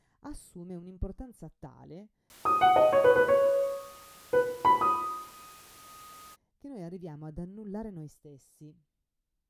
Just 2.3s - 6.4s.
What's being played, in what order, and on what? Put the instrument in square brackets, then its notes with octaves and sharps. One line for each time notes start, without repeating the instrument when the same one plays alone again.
[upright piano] D#6
F#5
D#5
C#5
B4
B4
C#5
B4
B5
D#6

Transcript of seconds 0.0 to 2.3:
assume un'importanza tale